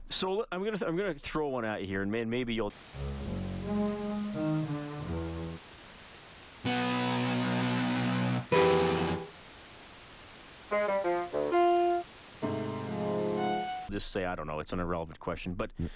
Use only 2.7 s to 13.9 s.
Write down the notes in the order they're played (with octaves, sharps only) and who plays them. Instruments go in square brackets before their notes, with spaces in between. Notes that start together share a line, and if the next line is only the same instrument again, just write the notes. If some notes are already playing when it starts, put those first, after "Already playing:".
[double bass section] C#2
F#1
G#3
D#3
D3
E2
[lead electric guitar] B1 B3
[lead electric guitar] F2 E3 [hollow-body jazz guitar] G4 G#4 B4
[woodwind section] G#3
G3
F3
D2
F4
[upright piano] G#2 C3 A3
[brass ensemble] F3 G#3
[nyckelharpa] F#5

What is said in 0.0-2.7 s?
So I'm gonna th- I'm gonna throw one at you here, and man, maybe you'll